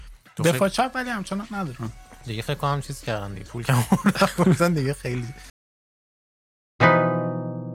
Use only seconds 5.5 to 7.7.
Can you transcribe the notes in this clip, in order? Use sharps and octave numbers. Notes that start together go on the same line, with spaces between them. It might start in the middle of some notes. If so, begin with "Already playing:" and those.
B2 E3 F3 D#4 B4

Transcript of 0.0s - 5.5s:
دفاع چپ ولی همچنان ندارن دیگه فکر کنم چیز کردن دیگه پول کم دیگه خیلی